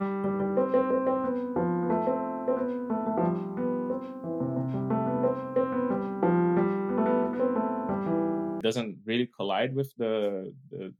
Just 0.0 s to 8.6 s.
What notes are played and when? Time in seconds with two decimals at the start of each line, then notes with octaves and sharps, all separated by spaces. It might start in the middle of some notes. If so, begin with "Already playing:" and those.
Already playing: G3
0.24 G3
0.40 G3
0.57 C4
0.74 C4
0.91 C4
1.07 C4
1.24 B3
1.56 F3
1.83 B3
1.90 A3
2.07 C4
2.48 C4
2.57 B3
2.90 A3
3.06 A3
3.17 F3
3.23 G3
3.57 B3
3.90 C4
4.24 E3
4.40 C3
4.56 C3
4.74 G3
4.90 A3
5.06 B3
5.23 C4
5.56 C4
5.72 B3
5.90 G3
6.23 F3
6.57 G3
6.89 B3
6.98 A3
7.06 B3
7.23 B3
7.33 B3
7.40 C4
7.56 A3
7.89 G3
8.06 E3